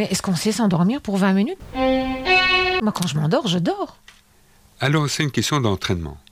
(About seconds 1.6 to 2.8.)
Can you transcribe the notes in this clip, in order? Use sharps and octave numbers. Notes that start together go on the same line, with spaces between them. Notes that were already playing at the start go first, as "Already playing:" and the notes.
C4
F#4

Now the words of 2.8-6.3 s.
Moi, quand je m'endors, je dors. Alors, c'est une question d'entraînement.